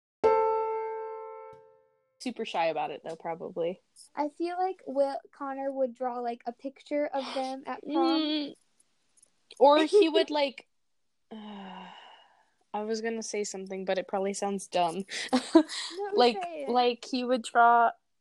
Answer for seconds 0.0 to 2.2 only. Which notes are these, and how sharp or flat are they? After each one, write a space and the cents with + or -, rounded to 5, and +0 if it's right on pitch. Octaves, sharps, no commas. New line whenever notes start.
A4 +10 C5 +0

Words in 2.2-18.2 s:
super shy about it though, probably. I feel like Will Connor would draw like a picture of them at prom. Mm, or he would like. I was gonna say something, but it probably sounds dumb. Like, like he would draw